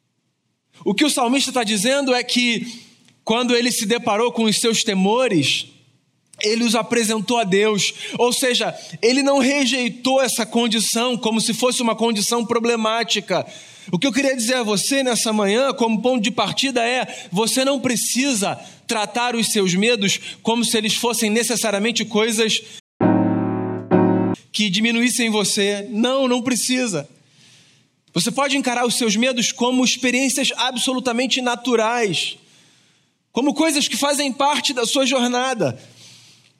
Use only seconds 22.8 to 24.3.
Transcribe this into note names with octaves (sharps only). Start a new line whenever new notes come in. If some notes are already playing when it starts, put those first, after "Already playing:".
A2 F#3 C4 D#4 F#4
A2 F#3 C4 D#4 F#4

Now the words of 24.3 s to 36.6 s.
que diminuíssem você. Não, não precisa. Você pode encarar os seus medos como experiências absolutamente naturais, como coisas que fazem parte da sua jornada.